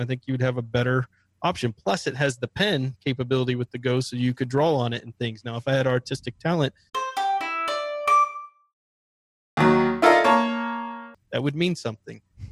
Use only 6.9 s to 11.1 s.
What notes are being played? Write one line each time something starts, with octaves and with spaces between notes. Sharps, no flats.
C5
G4
E4
D5
D6
D#2 D#3 F#3
E4 F4 A4 A#4 D5 D#5
A#3 C#5 A5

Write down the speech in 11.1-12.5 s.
that would mean something.